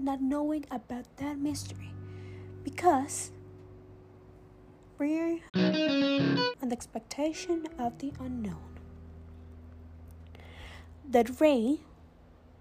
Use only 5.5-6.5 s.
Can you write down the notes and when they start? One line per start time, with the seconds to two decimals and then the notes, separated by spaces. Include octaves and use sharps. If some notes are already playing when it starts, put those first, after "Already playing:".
5.55 F#3 D#4
5.74 D#4
5.88 C#4
6.02 C#4
6.19 C#3 F3
6.37 B4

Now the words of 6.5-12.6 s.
on the expectation of the unknown. That ray